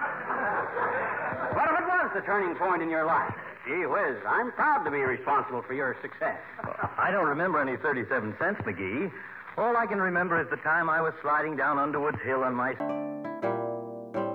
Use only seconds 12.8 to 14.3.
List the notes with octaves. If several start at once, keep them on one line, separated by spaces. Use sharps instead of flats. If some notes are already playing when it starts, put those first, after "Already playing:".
Already playing: D3 A3 C4 E5
D5
E4
A#2 G3 A#3 E4
A2 G3 C4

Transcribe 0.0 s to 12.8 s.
what if it was the turning point in your life? Gee whiz, I'm proud to be responsible for your success. I don't remember any 37 cents, McGee. All I can remember is the time I was sliding down Underwood's Hill on my